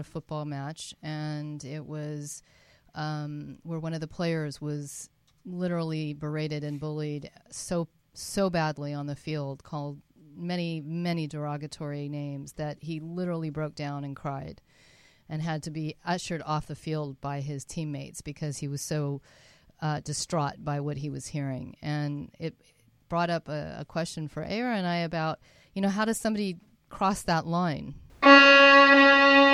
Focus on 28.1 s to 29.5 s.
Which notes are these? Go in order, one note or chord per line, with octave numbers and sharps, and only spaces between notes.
C#4
C#4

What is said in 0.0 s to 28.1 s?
a football match, and it was um, where one of the players was literally berated and bullied so so badly on the field, called many many derogatory names that he literally broke down and cried, and had to be ushered off the field by his teammates because he was so uh, distraught by what he was hearing, and it brought up a, a question for Era and I about, you know, how does somebody cross that line?